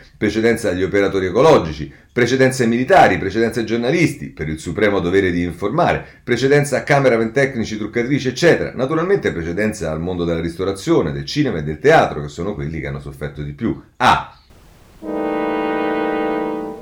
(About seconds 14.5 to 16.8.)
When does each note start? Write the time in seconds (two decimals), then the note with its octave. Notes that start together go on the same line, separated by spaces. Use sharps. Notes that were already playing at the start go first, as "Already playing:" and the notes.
15.04 E3 G3 A3 A#3 D#4 B4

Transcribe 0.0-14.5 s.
precedenza agli operatori ecologici, precedenza ai militari, precedenza ai giornalisti, per il supremo dovere di informare, precedenza a cameraman tecnici, truccatrici, eccetera. Naturalmente precedenza al mondo della ristorazione, del cinema e del teatro, che sono quelli che hanno sofferto di più. A.